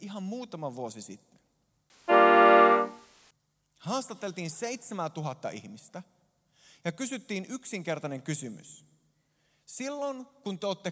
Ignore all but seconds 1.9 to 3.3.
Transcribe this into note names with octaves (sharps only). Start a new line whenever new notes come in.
G3 A#3 D4 F4